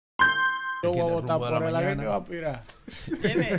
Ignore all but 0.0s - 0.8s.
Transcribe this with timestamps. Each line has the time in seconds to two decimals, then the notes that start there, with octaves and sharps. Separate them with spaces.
0.19 C6 G6